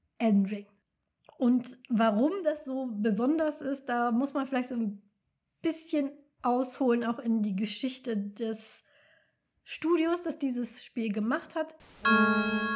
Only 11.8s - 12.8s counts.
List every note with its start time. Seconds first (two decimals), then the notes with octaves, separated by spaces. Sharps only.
12.05 G#3 A3 C#6 F6 G#6